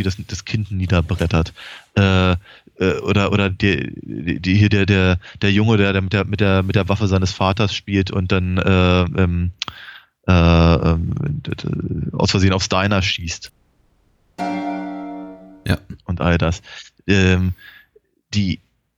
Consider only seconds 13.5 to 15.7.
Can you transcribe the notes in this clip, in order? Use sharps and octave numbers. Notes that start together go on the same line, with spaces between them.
F#3 D4 A#4 E5 F5 G5